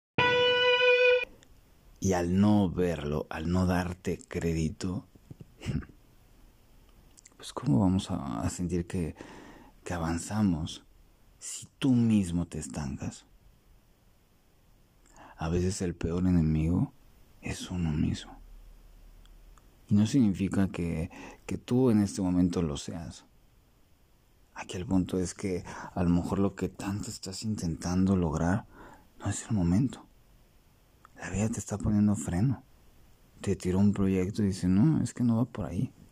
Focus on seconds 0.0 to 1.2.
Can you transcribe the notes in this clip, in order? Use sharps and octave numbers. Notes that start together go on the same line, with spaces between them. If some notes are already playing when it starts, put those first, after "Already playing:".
B4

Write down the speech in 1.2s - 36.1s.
Y al no verlo, al no darte crédito, pues ¿cómo vamos a, sentir que, que avanzamos si tú mismo te estancas? A veces el peor enemigo es uno mismo. Y no significa que, que tú en este momento lo seas Aquí el punto es que a lo mejor lo que tanto estás intentando lograr no es el momento. La vida te está poniendo freno. Te tiró un proyecto y dice, no, es que no va por ahí.